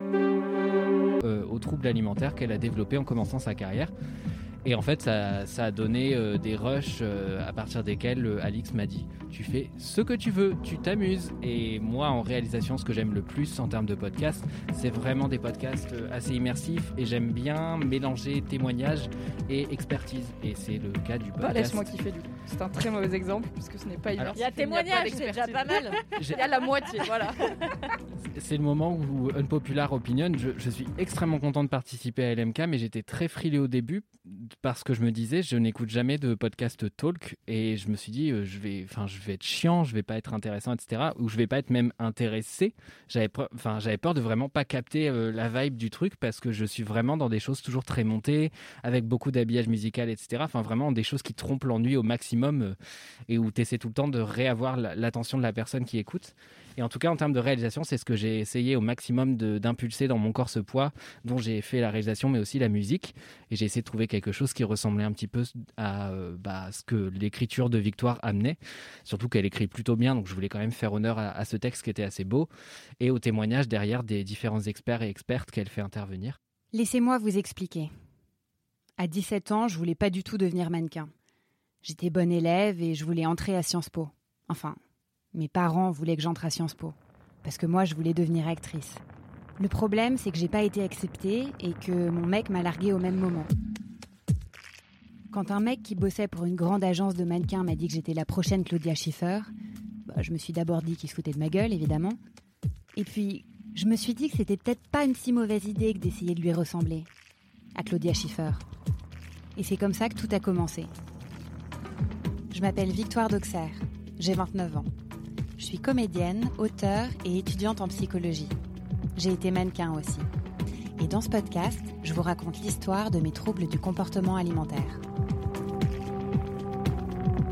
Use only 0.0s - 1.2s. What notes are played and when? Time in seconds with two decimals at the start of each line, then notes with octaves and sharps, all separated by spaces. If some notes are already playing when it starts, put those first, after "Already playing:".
Already playing: G3 C#4
0.11 G4
0.52 G4